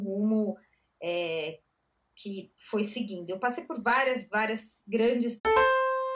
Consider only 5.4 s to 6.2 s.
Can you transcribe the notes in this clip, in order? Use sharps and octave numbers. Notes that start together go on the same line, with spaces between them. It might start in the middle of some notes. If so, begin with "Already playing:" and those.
A4
C5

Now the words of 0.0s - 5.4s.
rumo é, que foi seguindo. Eu passei por várias, várias grandes